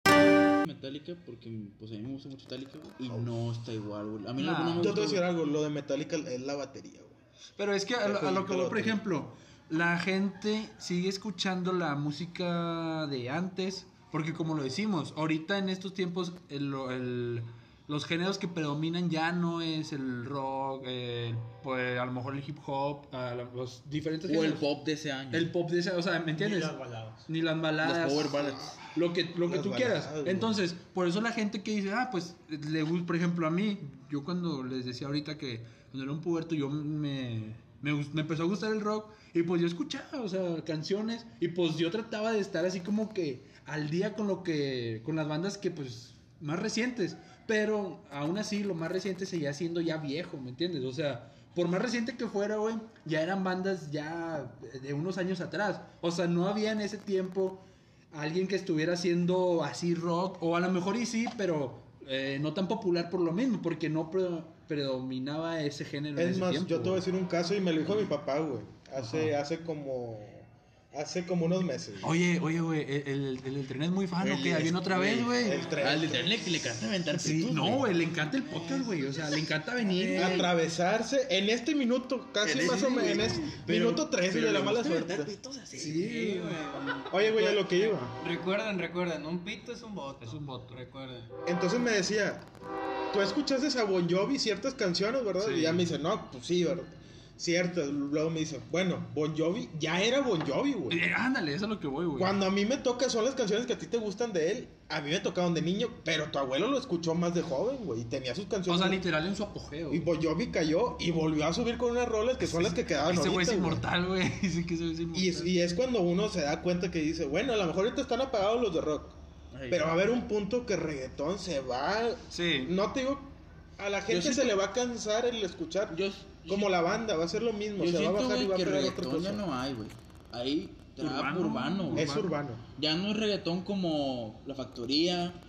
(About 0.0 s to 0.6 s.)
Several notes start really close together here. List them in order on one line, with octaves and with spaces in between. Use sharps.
G4 D4 D5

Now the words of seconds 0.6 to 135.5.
Metallica porque pues a mí me gusta mucho Metallica güey, y no está igual, güey. A mí Nah. no, no me Yo te voy a gusta, decir algo, lo de Metallica es la batería, güey. Pero es que a, lo- a lo que voy, por ejemplo, la gente sigue escuchando la música de antes, porque como lo decimos, ahorita en estos tiempos el- el- los géneros que predominan ya no es el rock, el- pues a lo mejor el hip hop, los diferentes O el pop de ese año. El pop de esa, o sea, ¿me Ni entiendes? las baladas. Ni las baladas. Las power ballads. Lo que, lo que Las tú baladas, quieras. Entonces, por eso la gente que dice, ah, pues, le gusta, por ejemplo, a mí, yo cuando les decía ahorita que cuando era un puberto, yo me, me, me empezó a gustar el rock y pues yo escuchaba, o sea, canciones y pues yo trataba de estar así como que al día con lo que, con las bandas que pues más recientes, pero aún así lo más reciente seguía siendo ya viejo, ¿me entiendes? O sea, por más reciente que fuera, güey, ya eran bandas ya de unos años atrás. O sea, no había en ese tiempo alguien que estuviera haciendo así rock, o a lo mejor y sí, pero eh, no tan popular por lo mismo, porque no pre- predominaba ese género. en Es ese más, tiempo, yo te voy a decir un caso y me lo dijo mi papá, güey. Hace, hace como. Hace como unos meses. güey. Oye, oye, güey, el, el, el, el tren es muy fan, ¿o qué? Ahí viene otra vez, güey. El tren. Al que le canta aventar Sí, pitos, no, güey, le encanta el podcast, güey. O sea, le encanta venir. güey. Atravesarse en este minuto, casi más o menos, en güey. este Pero- minuto 13 pero de la le mala suerte. pitos así. Sí, güey. Oye, güey, a lo que iba. Recuerden, recuerden, un pito es un voto. Es un voto. Recuerden. Entonces me decía, tú escuchaste a Bon Jovi ciertas canciones, ¿verdad? Sí. Y ya me dice, no, pues sí, ¿verdad? Ciertas. Luego me dice, bueno, Bon Jovi ya era Bon Jovi, güey. Eh, ándale, eso es lo que voy, güey. Cuando a mí me toca, son las canciones que a ti te gustan de él. A mí me tocaron de niño, pero tu abuelo lo escuchó más de joven, güey. Y tenía sus O canciones. sea, literal en su apogeo. y. Bon Jovi cayó y volvió a subir con unas rolas que son las que quedaban Ese güey es inmortal, güey. Que ese es inmortal. Y es, y es cuando uno se da cuenta que dice, bueno, a lo mejor ahorita están apagados los de rock. Ay, Pero va a haber un punto que reggaetón se va. Sí. No te digo, a la gente siento- se le va a cansar el escuchar. Yo, como la banda, va a ser lo mismo. yo se va a siento, bajar y güey, va a que pegar otra reggaetón ya no hay, güey. Hay trap Urbano. urbano, güey. Es urbano. Ya no es reggaetón como La Factoría,